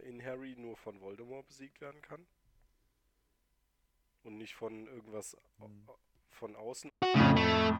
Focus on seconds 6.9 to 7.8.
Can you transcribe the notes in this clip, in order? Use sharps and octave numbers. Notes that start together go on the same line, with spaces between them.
F#4
F2 A2 C#3
A3